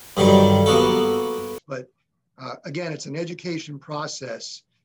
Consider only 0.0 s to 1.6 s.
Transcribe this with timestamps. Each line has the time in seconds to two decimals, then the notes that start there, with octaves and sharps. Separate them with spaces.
0.17 G2 D3 D#3 F#3 G3
0.66 A#3 B3 F#4 A4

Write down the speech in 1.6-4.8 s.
But uh, again, it's an education process